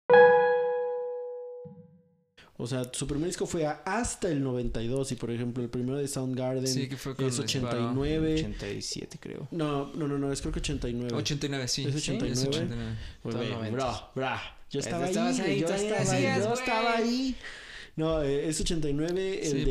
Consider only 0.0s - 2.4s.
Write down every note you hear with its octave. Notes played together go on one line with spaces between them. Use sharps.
B4 G#5